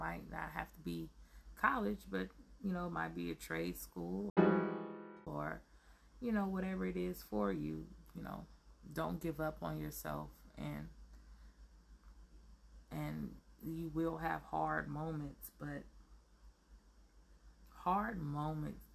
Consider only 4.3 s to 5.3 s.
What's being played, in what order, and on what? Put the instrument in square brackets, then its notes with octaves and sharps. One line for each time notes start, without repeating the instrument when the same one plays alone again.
[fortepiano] E3 F3 G3 G#3 D#4 F#4